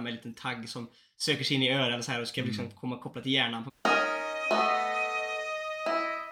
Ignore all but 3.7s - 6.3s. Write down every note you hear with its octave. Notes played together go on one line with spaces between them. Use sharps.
C#4 D#4 A#4 D#5
A3 B3
E4